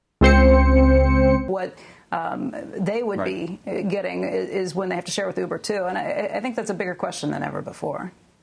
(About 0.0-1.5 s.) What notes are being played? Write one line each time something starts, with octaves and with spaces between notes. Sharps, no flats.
C#2 C4 C5 C#7